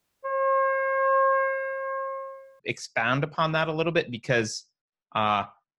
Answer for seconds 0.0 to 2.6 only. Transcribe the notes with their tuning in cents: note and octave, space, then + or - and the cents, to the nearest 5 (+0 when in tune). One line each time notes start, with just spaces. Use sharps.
C5 +45